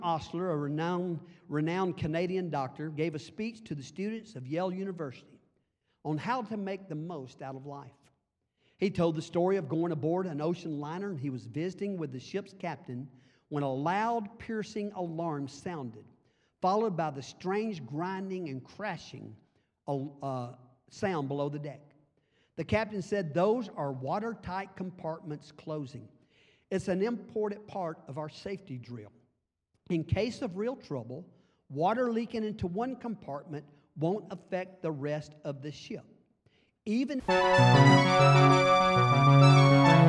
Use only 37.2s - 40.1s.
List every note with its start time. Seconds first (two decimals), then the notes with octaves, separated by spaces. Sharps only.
37.28 F#3 A5
37.40 F#3 B5
37.53 A5
37.58 B2
37.73 C#3 B5
37.85 F#3 B5
37.97 C#6
38.05 F#3 D6
38.19 C#3 E6
38.34 F#3 D6
38.49 F#3 D6
38.65 F#3
38.80 F#3
38.96 B2
39.11 C#3
39.26 C#3
39.41 F#3 E6
39.49 D6
39.56 C#3 C#6
39.71 C#3
39.84 E3 A5